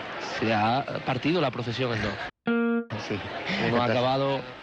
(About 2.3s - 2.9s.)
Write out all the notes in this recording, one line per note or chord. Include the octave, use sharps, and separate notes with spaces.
A#3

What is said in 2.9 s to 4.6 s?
Sí. Uno ha acabado...